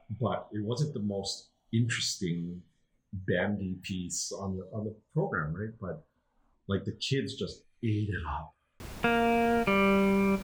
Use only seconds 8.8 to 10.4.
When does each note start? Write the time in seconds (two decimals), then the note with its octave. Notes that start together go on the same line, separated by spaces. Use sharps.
9.04 A#3
9.67 G3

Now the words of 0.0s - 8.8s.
but it wasn't the most interesting bandy piece on the on the program, right? But like the kids just ate it up,